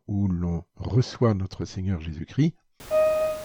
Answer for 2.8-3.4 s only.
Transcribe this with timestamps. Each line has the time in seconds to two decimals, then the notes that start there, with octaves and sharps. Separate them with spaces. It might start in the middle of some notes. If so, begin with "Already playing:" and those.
2.91 D#5